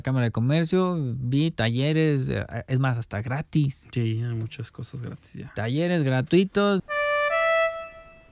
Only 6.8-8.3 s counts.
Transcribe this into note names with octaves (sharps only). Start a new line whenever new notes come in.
D5
E5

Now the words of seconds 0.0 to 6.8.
Cámara de Comercio, vi talleres, eh, es más, hasta gratis. Sí, hay muchas cosas gratis ya. Talleres gratuitos,